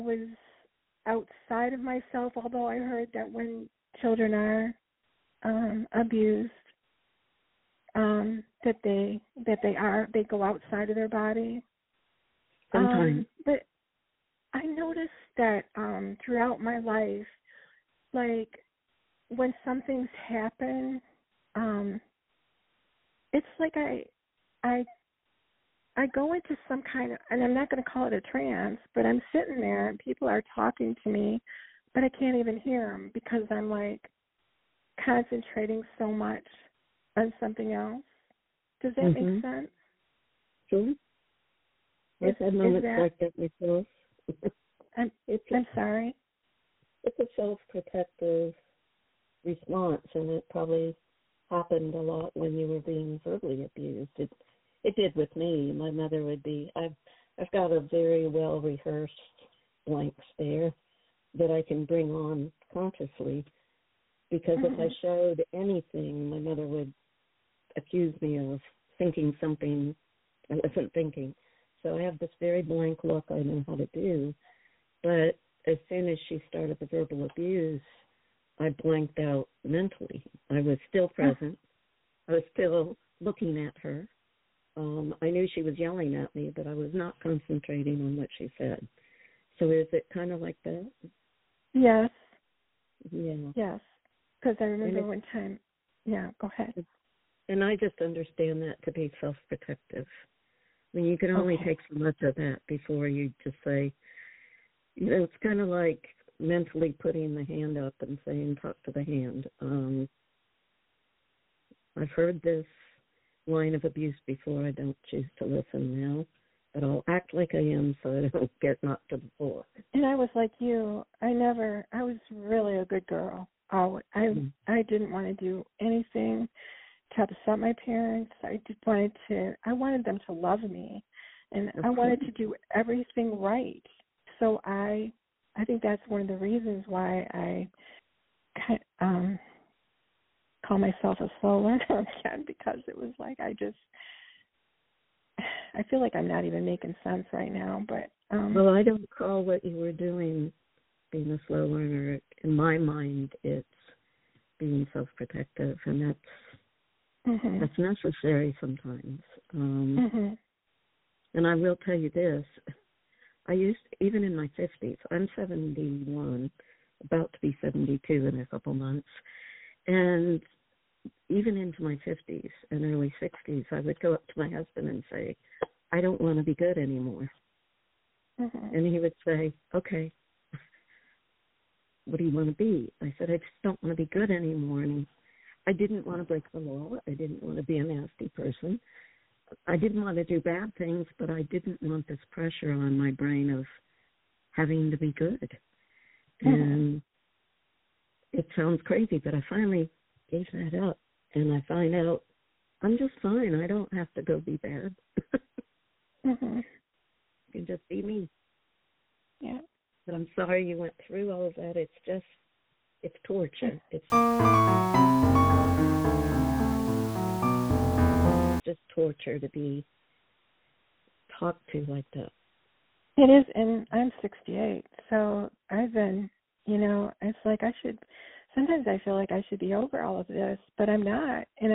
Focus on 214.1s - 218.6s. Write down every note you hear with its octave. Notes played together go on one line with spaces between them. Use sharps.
A#3 D6
A2
D6
C#6
F#3
C3 B5
F#1
C#6
F2
D#3
D2
C3
A3
A2
F#3
B2 D6
F1
E2
F3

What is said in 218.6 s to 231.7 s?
just torture to be talked to like that. It is, and I'm 68, so I've been, you know, it's like I should. Sometimes I feel like I should be over all of this, but I'm not. And